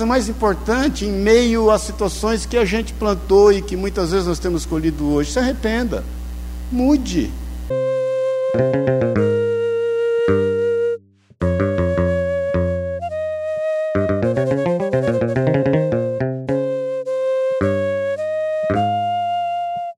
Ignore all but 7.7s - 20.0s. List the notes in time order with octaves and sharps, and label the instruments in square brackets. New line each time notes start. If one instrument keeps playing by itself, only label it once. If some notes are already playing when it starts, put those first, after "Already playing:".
Already playing: [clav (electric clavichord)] C3 [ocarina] C5
[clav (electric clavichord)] A#2
C3
C#3
C3
A#2
[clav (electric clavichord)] G#2 [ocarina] A#4
[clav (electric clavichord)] G2
[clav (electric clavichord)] F2 [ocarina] C#5
[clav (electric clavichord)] G2
F2
F2
F2
[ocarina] F5
D#5
[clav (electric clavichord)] G2
G2
[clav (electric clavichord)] A#2 [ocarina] C5
[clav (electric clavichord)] C3 [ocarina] C#5
[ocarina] C5
[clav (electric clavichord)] C#3
[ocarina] C#5
[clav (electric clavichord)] F3 [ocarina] C5
[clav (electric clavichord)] G3 [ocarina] C#5
[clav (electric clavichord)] C3 [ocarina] C5
[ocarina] C#5
[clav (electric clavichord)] A#2
[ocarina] C5
[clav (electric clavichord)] A#2
[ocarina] C#5
[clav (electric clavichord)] C3 [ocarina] C5
[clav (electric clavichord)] D#3
C#3
C#3
D#3
A#2
C3
[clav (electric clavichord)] C#3 [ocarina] C5
[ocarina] C5
[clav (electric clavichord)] G2 [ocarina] C#5
[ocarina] D#5
[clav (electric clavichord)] G2
[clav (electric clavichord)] G#2 [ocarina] F5